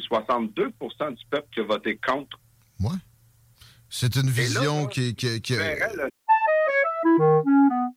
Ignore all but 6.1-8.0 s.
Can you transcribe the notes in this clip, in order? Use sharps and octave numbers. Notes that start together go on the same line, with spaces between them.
A5
D#5
C#5
E5
E4
D#3
C#4
B3